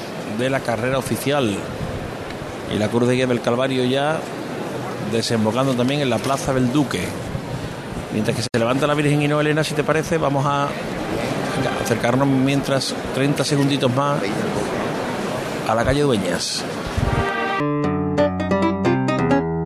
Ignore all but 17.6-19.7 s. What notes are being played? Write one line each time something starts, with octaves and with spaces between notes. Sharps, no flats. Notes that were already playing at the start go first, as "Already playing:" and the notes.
Already playing: D3
F#2
F#2 D4
D#4
G3
E4
C3 F4
D#4
E2
C#4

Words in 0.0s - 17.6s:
de la carrera oficial. Y la cruz de guía del Calvario ya desembocando también en la Plaza del Duque. Mientras que se levanta la Virgen y no Elena, si te parece, vamos a acercarnos mientras 30 segunditos más a la calle Dueñas.